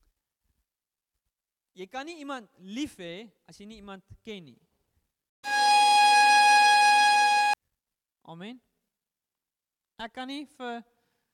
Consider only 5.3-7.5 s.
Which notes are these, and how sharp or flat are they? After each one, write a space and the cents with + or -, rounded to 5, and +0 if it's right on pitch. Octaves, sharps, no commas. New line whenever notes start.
G#5 -5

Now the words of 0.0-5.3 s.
Jy kan nie iemand lief hê as jy nie iemand ken nie.